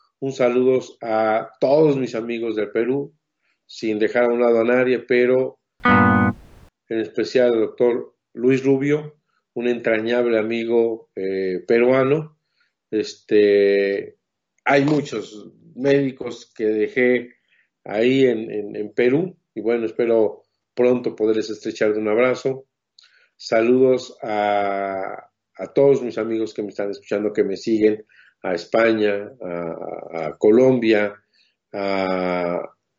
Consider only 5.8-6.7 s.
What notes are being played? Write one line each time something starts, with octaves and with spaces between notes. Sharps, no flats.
G2 A#2 B3